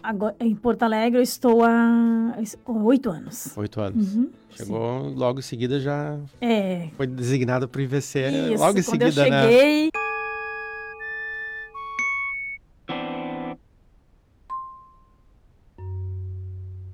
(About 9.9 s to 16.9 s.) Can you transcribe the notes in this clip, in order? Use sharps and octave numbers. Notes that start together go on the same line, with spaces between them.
A4 G#5 D6 G#6 D#7
A6
C#6
C#7
E3 B3 C4 D4
C6
F#2